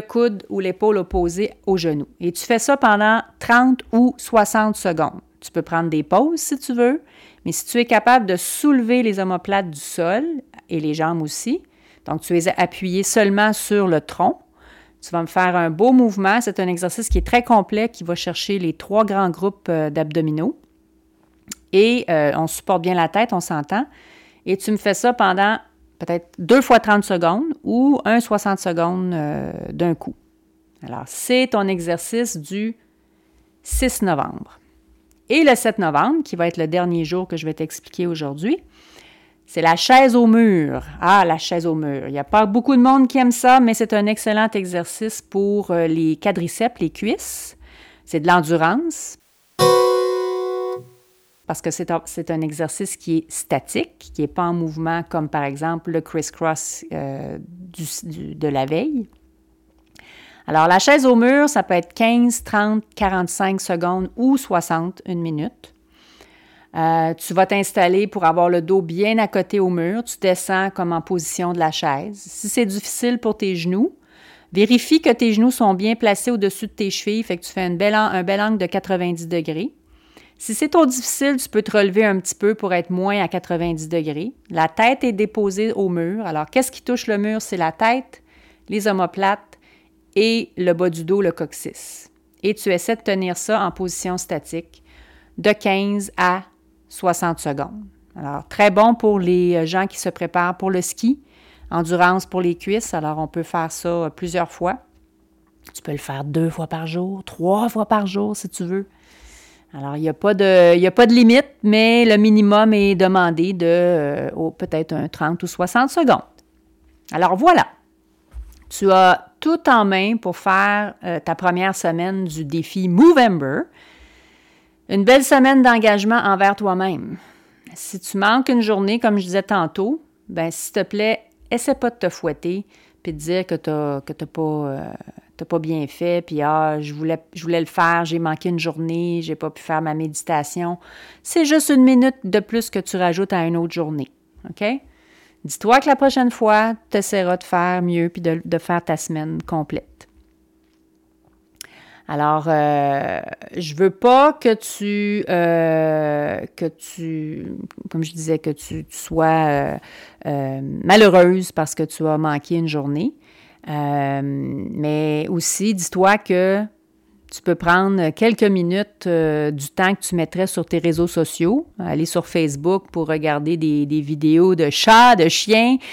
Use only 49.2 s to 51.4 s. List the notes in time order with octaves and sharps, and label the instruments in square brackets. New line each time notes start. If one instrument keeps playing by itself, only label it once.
[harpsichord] F#4 B4 C5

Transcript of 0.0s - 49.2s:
coude ou l'épaule opposée au genou. Et tu fais ça pendant 30 ou 60 secondes. Tu peux prendre des pauses si tu veux, mais si tu es capable de soulever les omoplates du sol et les jambes aussi, donc tu es appuyé seulement sur le tronc, tu vas me faire un beau mouvement. C'est un exercice qui est très complet, qui va chercher les trois grands groupes euh, d'abdominaux. Et euh, on supporte bien la tête, on s'entend. Et tu me fais ça pendant peut-être deux fois 30 secondes ou un 60 secondes euh, d'un coup. Alors, c'est ton exercice du 6 novembre. Et le 7 novembre, qui va être le dernier jour que je vais t'expliquer aujourd'hui, c'est la chaise au mur. Ah, la chaise au mur. Il n'y a pas beaucoup de monde qui aime ça, mais c'est un excellent exercice pour euh, les quadriceps, les cuisses. C'est de l'endurance